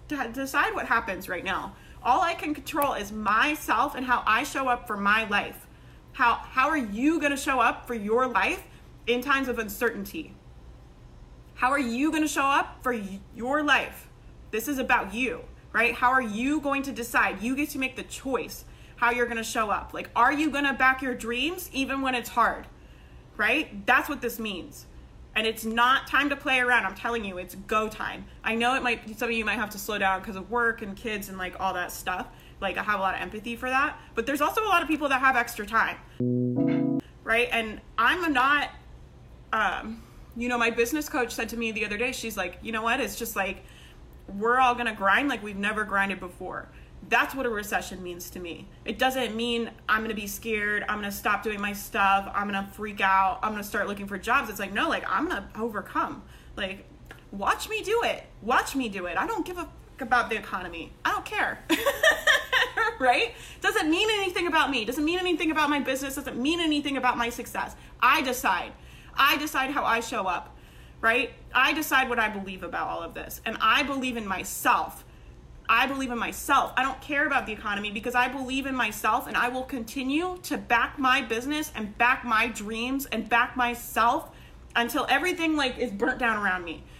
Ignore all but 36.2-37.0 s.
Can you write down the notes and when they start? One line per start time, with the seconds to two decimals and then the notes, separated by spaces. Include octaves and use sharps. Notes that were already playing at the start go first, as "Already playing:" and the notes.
Already playing: B2
36.56 C#3 E3 B3 E4